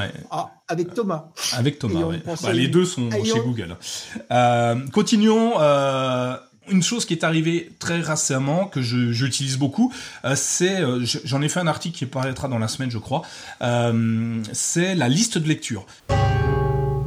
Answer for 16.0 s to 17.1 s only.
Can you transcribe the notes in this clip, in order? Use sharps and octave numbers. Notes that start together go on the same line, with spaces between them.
G#1 D2 C3 G4 G#4 C#5
B1 A#2 C#3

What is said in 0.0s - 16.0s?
Ouais. Ah, avec Thomas. Avec Thomas. Ouais. Bah, les deux sont chez Google. Euh, continuons. Euh, une chose qui est arrivée très récemment que j'utilise beaucoup, euh, c'est euh, j'en ai fait un article qui paraîtra dans la semaine, je crois. Euh, c'est la liste de lecture.